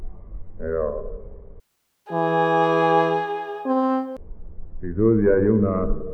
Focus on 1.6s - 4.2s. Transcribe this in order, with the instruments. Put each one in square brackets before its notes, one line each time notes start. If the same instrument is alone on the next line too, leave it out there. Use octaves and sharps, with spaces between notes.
[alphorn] E3 [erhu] G#4
[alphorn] C4